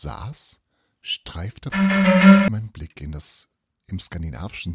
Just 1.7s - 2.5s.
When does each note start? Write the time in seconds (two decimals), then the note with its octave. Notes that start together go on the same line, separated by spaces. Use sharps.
1.73 G3
1.89 G3
2.04 F#3
2.20 G3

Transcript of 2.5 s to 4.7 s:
mein Blick in das im skandinavischen